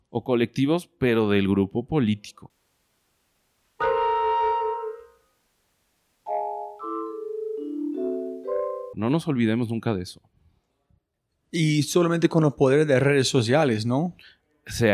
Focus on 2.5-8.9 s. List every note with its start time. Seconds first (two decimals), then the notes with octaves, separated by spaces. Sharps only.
3.80 A4 A#4 C5 A#5 D#6 F#6
6.26 G#4 D#5 F5 G#5 A5
6.79 E4 A4 C6 D6 E6
7.06 G#4 A4
7.57 D4 E4
7.93 C4 F#4 A4 E5
8.44 G4 B4 C5 D5 C6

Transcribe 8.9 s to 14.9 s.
No nos olvidemos nunca de eso. Y solamente con el poder de redes sociales, ¿no? se